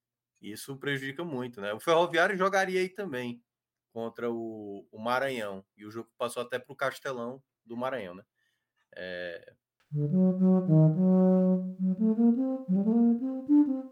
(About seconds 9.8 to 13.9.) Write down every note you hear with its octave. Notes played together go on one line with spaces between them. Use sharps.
D3
F#3
F#3
D#3
F#3
F#3
A3
A#3
C4
F#3
G3
A3
A#3
C4
D4
C4